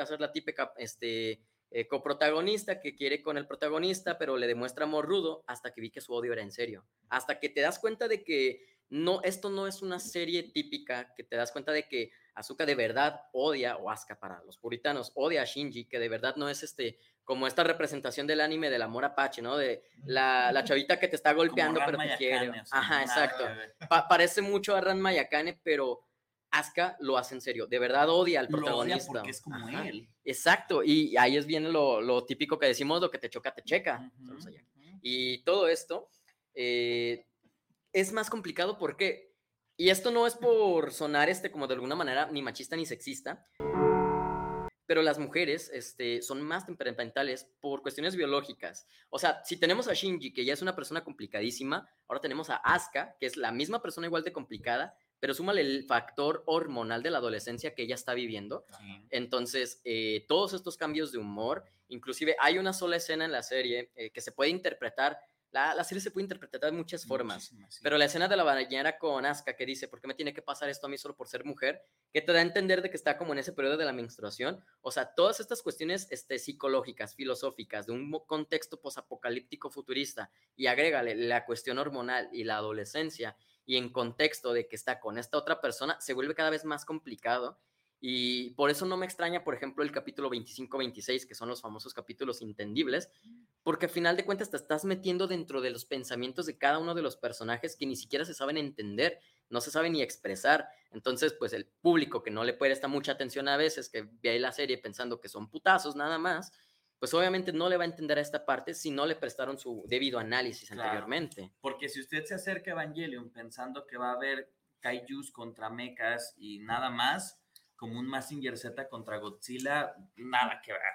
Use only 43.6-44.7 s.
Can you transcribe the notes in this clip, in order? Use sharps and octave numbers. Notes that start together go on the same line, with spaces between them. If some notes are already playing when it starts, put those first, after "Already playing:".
Already playing: D2
D3 F#3